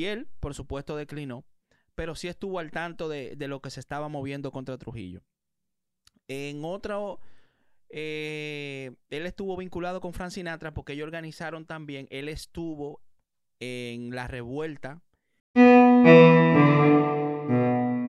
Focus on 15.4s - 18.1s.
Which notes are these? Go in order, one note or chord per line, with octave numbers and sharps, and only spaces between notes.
B3
E3
D3
B2